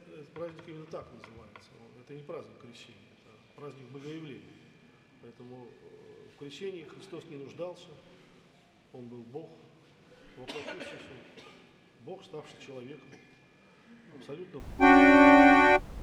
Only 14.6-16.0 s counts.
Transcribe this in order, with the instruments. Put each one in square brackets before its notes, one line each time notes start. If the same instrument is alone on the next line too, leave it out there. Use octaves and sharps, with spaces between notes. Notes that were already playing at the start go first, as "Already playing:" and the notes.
[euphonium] C#4 [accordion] D4 F#4 G5